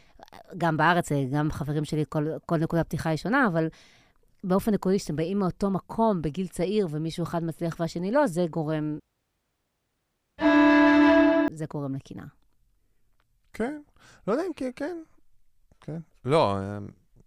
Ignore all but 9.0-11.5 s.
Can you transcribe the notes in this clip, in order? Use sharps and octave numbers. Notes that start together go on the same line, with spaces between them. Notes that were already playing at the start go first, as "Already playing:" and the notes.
D4 E4